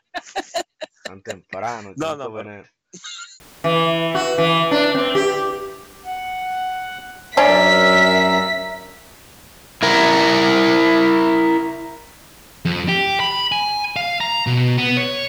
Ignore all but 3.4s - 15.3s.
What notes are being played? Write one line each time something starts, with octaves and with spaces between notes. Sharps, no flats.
E3
F#4
E3
D4
C4
G4
F#5
F#2 C#4 D4 A#4 E5 B6
E4 A#4
F2
G4
B5
G#5
F5
A#5
B2
B3
C#5